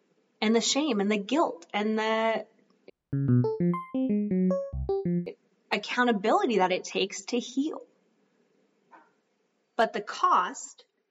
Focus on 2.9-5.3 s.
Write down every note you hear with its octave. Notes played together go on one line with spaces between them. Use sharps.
C#3
B2
A4
F3
C6
C4
G#3
F#3
C#5
C2
G4
F3